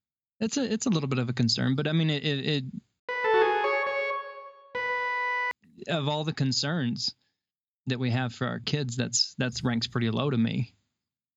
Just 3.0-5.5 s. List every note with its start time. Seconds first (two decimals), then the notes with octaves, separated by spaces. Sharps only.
3.09 B4
3.24 A4
3.34 F#4
3.41 G#4
3.64 C#5
3.87 C#5
4.75 B4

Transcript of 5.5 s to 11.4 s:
of all the concerns that we have for our kids, that's that's ranks pretty low to me.